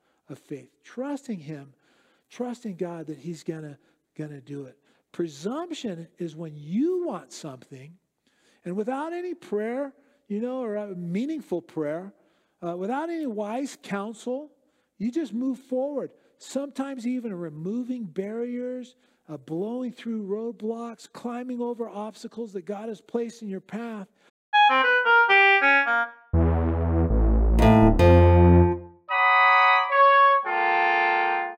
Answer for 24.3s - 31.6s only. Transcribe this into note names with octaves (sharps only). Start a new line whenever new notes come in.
G#5
C4
B4
A#4
G4
C#4
A#3
E2
A1
D#2 A2
D1
F2 F3
C#5 F#5 A#5 B5 D6 D#6
C#5
G#3 A#3 F4 A4 G5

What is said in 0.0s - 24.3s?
of faith, trusting Him, trusting God that He's going to, going to do it. Presumption is when you want something, and without any prayer, you know, or a meaningful prayer, uh, without any wise counsel, you just move forward. Sometimes even removing barriers, uh, blowing through roadblocks, climbing over obstacles that God has placed in your path.